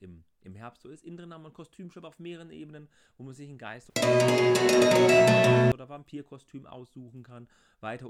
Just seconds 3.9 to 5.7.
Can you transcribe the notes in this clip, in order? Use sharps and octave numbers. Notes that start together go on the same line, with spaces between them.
E5
B2 D#5
F#3
G#4
B2
A3 F#4
D#5
B2
D#5
F#3 C#5
B2 E5
A3
B2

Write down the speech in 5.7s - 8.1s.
oder Vampirkostüm aussuchen kann. Weiter